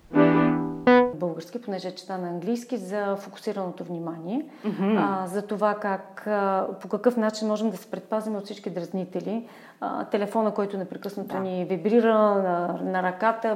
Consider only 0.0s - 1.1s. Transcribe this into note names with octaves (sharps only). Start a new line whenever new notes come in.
E3 B3 D4 G4
B3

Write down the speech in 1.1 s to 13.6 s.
български, понеже е чета на английски, за фокусираното внимание, mm-hmm. а, за това как, а, по какъв начин можем да се предпазим от всички дразнители. А, телефона, който непрекъснато да. ни вибрира на, на ръката,